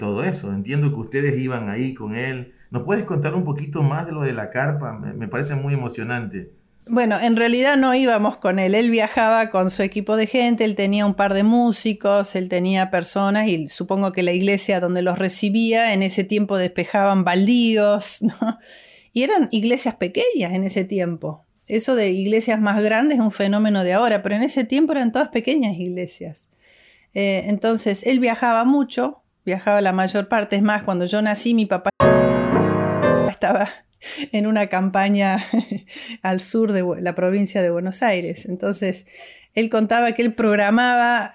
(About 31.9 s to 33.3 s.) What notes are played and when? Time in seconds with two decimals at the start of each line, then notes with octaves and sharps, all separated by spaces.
32.00 C#2 B2 F#3 A3 C#5 D#5
32.52 G#2 D#3 F#3 A3
33.02 E2 B2 G#3 C5 D5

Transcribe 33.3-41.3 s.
estaba en una campaña al sur de la provincia de Buenos Aires. Entonces, él contaba que él programaba